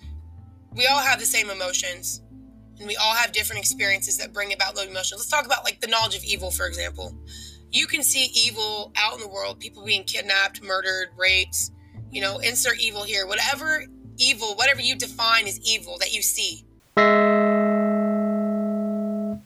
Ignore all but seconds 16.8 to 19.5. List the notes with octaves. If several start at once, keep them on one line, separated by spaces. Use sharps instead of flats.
G#3 E5 A#6 C7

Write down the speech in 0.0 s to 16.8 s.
we all have the same emotions, and we all have different experiences that bring about those emotions. Let's talk about like the knowledge of evil, for example. You can see evil out in the world, people being kidnapped, murdered, raped, you know, insert evil here. Whatever evil, whatever you define as evil that you see